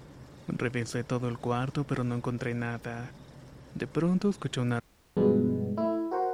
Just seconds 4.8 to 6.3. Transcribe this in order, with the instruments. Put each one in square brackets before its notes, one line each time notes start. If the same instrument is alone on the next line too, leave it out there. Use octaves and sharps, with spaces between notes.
[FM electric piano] G2 B2 F3 G#3 B3 D4
A3 E4
F#4 A#4 C5 F#5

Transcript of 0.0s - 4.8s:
Revisé todo el cuarto pero no encontré nada. De pronto escuché una